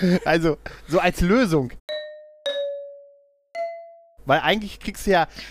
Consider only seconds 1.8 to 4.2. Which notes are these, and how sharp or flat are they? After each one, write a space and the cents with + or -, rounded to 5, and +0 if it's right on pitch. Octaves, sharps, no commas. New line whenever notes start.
D#5 -45
C#5 +35
E5 +35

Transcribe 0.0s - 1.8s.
Also so als Lösung.